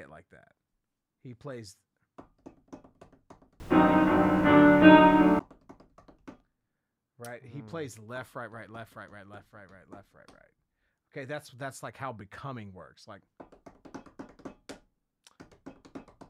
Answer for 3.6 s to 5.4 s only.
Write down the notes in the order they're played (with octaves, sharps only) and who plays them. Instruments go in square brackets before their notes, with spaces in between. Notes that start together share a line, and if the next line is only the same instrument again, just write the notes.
[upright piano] G1 G2 D#3 F#3 C4 [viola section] D#4
[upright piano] G1 G2 D#3 F#3 C4
[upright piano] D2 D3 F#3 [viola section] D4
[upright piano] D2 D3 F#3 [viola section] D#4
[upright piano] F#3 A3 D4